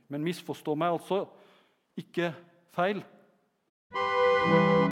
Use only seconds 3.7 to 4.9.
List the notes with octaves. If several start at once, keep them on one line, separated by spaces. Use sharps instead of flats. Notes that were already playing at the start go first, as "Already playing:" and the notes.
G4 B4 B5 C6
E3 G3 C#4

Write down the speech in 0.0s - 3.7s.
Men misforstå meg altså ikke feil.